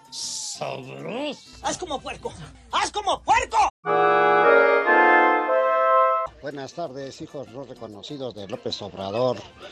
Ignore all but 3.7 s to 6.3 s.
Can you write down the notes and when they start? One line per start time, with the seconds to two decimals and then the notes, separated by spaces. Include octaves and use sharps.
3.87 A#2 E3 G#4 F#5 D6 E6
4.44 C#4 G#4 A#4 D5 D#5 F5
4.86 B3 D#4 F4 A4 C5 A5
5.47 C5 E5